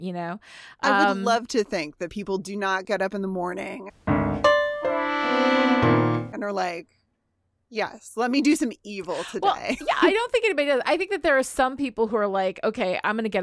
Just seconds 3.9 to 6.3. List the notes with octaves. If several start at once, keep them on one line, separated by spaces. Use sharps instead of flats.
G#1 D2
D5 C6
D4 E4 C5
B3 C4
A#2 D#3 A#3